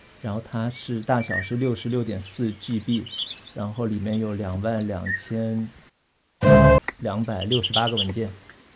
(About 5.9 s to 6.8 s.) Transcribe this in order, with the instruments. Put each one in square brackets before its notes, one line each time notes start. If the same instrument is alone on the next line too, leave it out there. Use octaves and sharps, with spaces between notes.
[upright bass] C#2 G#3 [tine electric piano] A2 D3 E5 [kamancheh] C5